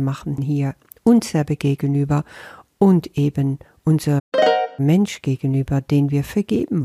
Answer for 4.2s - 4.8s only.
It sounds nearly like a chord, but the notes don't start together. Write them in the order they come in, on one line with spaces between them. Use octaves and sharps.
C5 D#5 F#5 A#4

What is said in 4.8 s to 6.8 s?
Mensch gegenüber, den wir vergeben